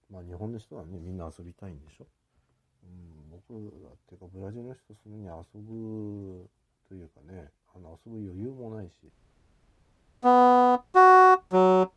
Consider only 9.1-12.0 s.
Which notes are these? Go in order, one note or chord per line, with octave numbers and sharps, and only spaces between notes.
B3
F#4
F#3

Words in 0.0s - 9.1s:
まあ日本の人はね、みんな遊びたいんでしょ。うん、僕らっていうかブラジルの人するに遊ぶというかね、あの遊ぶ余裕もないし、